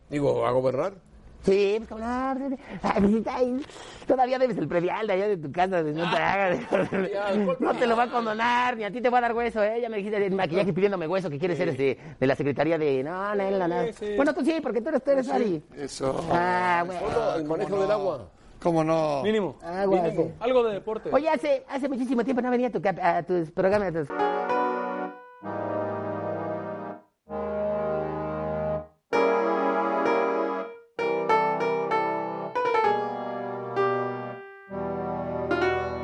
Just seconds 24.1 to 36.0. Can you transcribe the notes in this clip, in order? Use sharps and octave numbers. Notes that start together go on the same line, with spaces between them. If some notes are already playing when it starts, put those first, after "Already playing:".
Already playing: F#3 B3 D4 F#4 A#4
G#4
B4
G#2 E3 G3 A#3 D#4
D#2 D#3 G#3
G3 A#3 C#4 E4 G#4 A#4
A#4
C3 E3 G3 A#4
A4
A#4
A4
B4
A#4
A4
B2 G3 A#3 G#4
G4
E2 B2 G3
F4
F#4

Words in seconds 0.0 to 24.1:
Digo, a gobernar. Sí, pues como no. Ay, pues, todavía debes el predial de allá de tu casa, no te hagas. No te lo va a condonar, ni a ti te va a dar hueso, ¿eh? Ya me dijiste de maquillaje pidiéndome hueso que quieres ser este, de la Secretaría de... No, no, no, no. Bueno, tú sí, porque tú eres, tú eres Ari. Eso. Ah, bueno. El manejo del agua. ¿Cómo no? Mínimo. Agua, Mínimo. Algo de deporte. Oye, hace, hace muchísimo tiempo no venía a, tu cap- a tus programas de los